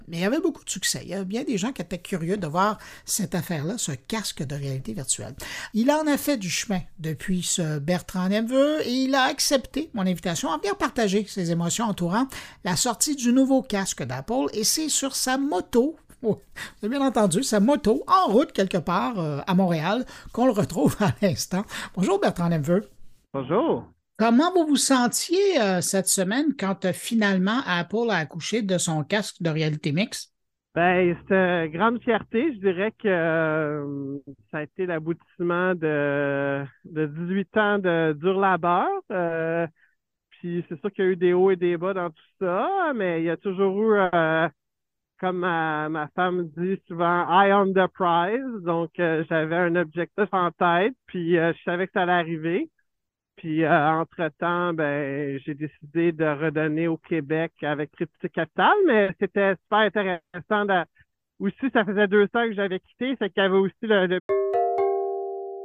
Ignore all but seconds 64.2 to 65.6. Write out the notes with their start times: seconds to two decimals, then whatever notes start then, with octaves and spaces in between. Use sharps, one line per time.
64.29 G4 D#5
64.54 A#4 F5
64.78 G4 G5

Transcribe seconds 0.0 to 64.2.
Mais il y avait beaucoup de succès. Il y avait bien des gens qui étaient curieux de voir cette affaire-là, ce casque de réalité virtuelle. Il en a fait du chemin depuis ce Bertrand Neveu et il a accepté mon invitation à venir partager ses émotions entourant la sortie du nouveau casque d'Apple et c'est sur sa moto vous avez bien entendu, sa moto en route quelque part euh, à Montréal qu'on le retrouve à l'instant. Bonjour Bertrand Neveu. Bonjour. Comment vous vous sentiez euh, cette semaine quand euh, finalement Apple a accouché de son casque de réalité mixte? Ben, c'est une grande fierté. Je dirais que ça a été l'aboutissement de, de 18 ans de dur labeur. puis c'est sûr qu'il y a eu des hauts et des bas dans tout ça, mais il y a toujours eu comme ma, femme dit souvent, I on the prize. Donc, euh, j'avais un objectif en tête, puis euh, je savais que ça allait arriver. Puis, euh, entre-temps, ben, j'ai décidé de redonner au Québec avec Triptyque Capital, mais c'était super intéressant. De... Aussi, ça faisait deux ans que j'avais quitté, c'est qu'il y avait aussi le, le